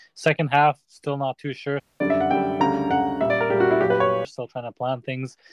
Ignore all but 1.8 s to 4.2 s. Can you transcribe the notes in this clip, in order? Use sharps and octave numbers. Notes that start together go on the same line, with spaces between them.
F#2 D3 G3 D5
E5
F#5
F#2 D3 G3 G5
D2 C#3 G3 A#5
D2 C#3 G3 F#5
A#2 G3 E5
D5
A#4
A#2 G3 G4
F#4
E4
A#2 F#3 G4
B4
C#5